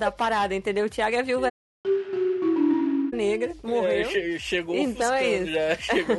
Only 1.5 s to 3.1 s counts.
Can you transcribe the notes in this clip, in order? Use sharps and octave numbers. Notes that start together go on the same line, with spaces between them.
G4
F#4
E4
D4
C#4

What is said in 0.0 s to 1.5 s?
da parada, entendeu? O Thiago é a viúva